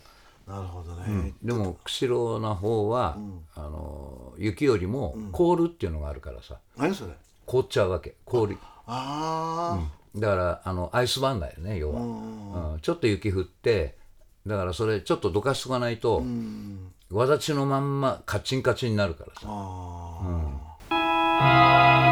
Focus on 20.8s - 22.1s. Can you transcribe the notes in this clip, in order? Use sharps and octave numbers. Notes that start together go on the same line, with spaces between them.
E4 G#5
C2 F5 B5 D#6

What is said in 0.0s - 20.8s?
なるほどね、でも釧路の方は、あの雪よりも凍るっていうのがあるからさ、何それ？凍っちゃうわけ。氷ああ、だからあのアイスバーンだよね要は、うんちょっと雪降ってだからそれちょっとどかしとかないと、わだちのまんまカチンカチンになるからさ、あ